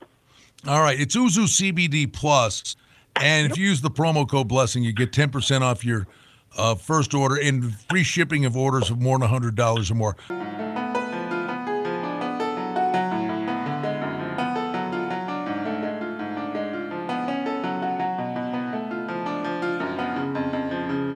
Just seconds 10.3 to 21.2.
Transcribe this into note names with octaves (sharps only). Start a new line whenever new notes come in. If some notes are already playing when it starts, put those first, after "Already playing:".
Already playing: F#3 F4
G#2
A3
B3
B4
F3
F4
B3
G#4
F3
D4
B3
A4
F#3
F#4
F#3
A2
A2
B3
D3
G#3
F#2
F3
B3
A4
F#3
F4
F#3
D4
G#2
A3
G#3
F4
G#2
D4
G#3
F4
F3
B3
C#4
A4
F#3
F#4
F#3
B2
B2
B3
A3
F4
F3
D4
F3
F4
F#2
B3
C#3
F2
F2
F3
C#3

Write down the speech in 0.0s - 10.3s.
All right, it's Yuzu CBD Plus, and if you use the promo code Blessing, you get ten percent off your uh, first order and free shipping of orders of more than hundred dollars or more.